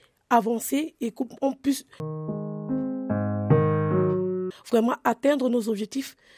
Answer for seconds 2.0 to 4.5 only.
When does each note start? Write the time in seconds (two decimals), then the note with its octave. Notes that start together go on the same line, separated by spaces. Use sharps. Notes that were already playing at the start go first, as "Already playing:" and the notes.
Already playing: D#3
2.28 G#3
2.69 C4
3.10 G#2
3.50 D#3
3.91 F#3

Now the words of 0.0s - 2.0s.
avancer et qu'on puisse